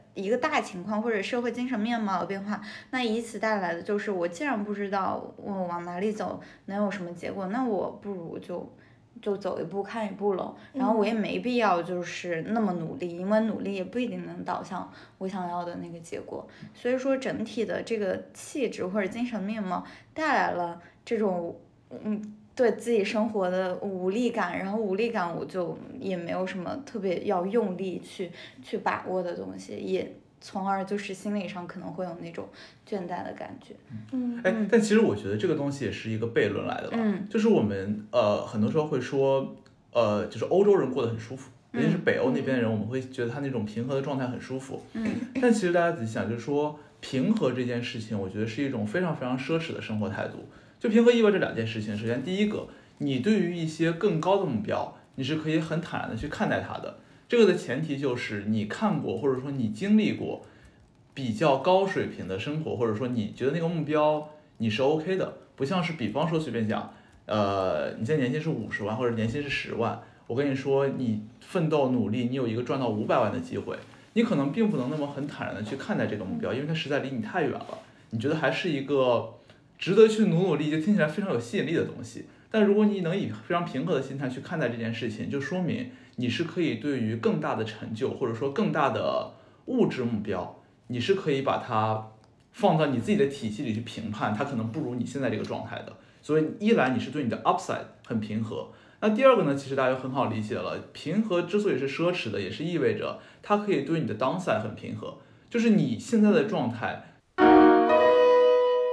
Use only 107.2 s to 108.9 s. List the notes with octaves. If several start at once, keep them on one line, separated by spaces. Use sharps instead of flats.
A#3 D#4 F#4
B4 D#5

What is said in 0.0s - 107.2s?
一个大情况或者社会精神面貌的变化，那以此带来的就是我既然不知道我往哪里走能有什么结果，那我不如就就走一步看一步喽。然后我也没必要就是那么努力，因为努力也不一定能导向我想要的那个结果。所以说整体的这个气质或者精神面貌带来了这种嗯。对自己生活的无力感，然后无力感我就也没有什么特别要用力去去把握的东西，也从而就是心理上可能会有那种倦怠的感觉。嗯，哎，但其实我觉得这个东西也是一个悖论来的吧，嗯就是我们呃很多时候会说，呃就是欧洲人过得很舒服，尤其是北欧那边的人，我们会觉得他那种平和的状态很舒服。嗯，但其实大家仔细想，就是说平和这件事情，我觉得是一种非常非常奢侈的生活态度。就平和意味着两件事情。首先，第一个，你对于一些更高的目标，你是可以很坦然的去看待它的。这个的前提就是你看过或者说你经历过比较高水平的生活，或者说你觉得那个目标 你是 OK 的。不像是比方说随便讲，呃，你现在年薪是五十万或者年薪是十万，我跟你说你奋斗努力，你有一个赚到五百万的机会，你可能并不能那么很坦然的去看待这个目标，因为它实在离你太远了。你觉得还是一个。值得去努努力，就听起来非常有吸引力的东西。但如果你能以非常平和的心态去看待这件事情，就说明你是可以对于更大的成就，或者说更大的物质目标，你是可以把它放到你自己的体系里去评判，它可能不如你现在这个状态的。所以一来你是对你的 upside 很平和，那第二个呢，其实大家就很好理解了。平和之所以是奢侈的，也是意味着它可以对你的 downside 很平和，就是你现在的状态。